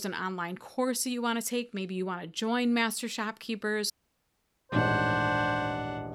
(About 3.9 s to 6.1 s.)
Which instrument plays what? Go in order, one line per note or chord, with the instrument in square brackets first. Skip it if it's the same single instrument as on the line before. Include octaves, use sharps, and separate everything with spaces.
[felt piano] D#1 A1 G#2 [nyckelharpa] D4 F#5 [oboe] C5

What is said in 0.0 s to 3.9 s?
an online course that you want to take. Maybe you want to join Master Shopkeepers